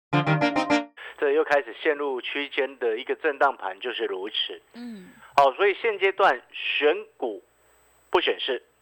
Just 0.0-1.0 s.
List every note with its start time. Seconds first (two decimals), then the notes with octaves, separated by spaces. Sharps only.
0.13 D3 F3
0.27 D#3 G3
0.41 A#3 D4
0.56 C4 D#4
0.70 A#3 D4